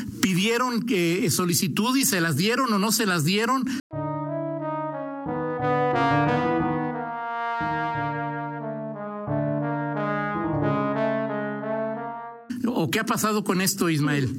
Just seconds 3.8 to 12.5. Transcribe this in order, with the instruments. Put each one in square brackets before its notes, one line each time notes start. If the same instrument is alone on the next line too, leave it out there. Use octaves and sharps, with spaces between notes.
[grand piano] D3 [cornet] D#4
[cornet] E4
D#4
C#4
[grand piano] D#3 [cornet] B3
[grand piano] D3 [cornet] B3
[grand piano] C#3 [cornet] A#3
[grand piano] D3
[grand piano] D#3 [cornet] B3
[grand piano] E3
[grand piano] D#3 [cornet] B3
[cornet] A#3
[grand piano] D#3
D3
[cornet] A3
G#3
[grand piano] D3 [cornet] A3
[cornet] A#3
G#3
[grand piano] E3
D#3
D3
[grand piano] C#3 [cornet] G#3
[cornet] A3
G#3
A3
A#3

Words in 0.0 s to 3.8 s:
pidieron eh, solicitud y se las dieron o no se las dieron